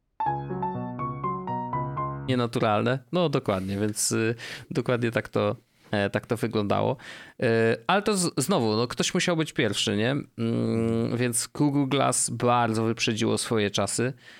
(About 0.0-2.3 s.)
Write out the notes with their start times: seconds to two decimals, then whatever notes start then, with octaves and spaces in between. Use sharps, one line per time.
0.20 A5
0.26 C#2 G#5
0.50 F#3
0.62 A5
0.74 B2
0.98 C#2 C#6
1.24 F#3 C6
1.47 B2 A#5
1.73 C#2 B5
1.96 C#2 C6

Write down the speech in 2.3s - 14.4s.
nienaturalne. No dokładnie, więc yy, dokładnie tak to, yy, tak to wyglądało. Y, ale to z, znowu, no, ktoś musiał być pierwszy, nie? Mm, więc Google Glass bardzo wyprzedziło swoje czasy